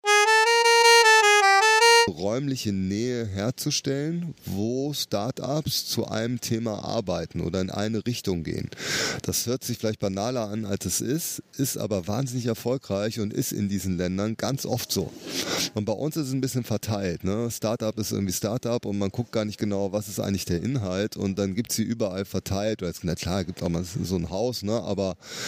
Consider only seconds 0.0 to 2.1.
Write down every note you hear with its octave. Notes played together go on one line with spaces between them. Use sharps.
G#4
A4
A#4
A#4
A#4
A4
G#4
G4
A4
A#4